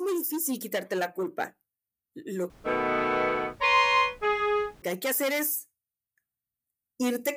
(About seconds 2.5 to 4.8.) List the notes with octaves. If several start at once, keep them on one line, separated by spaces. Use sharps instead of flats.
B2 D#3 A3 B3
B4 C#5 A#5 C6
G#4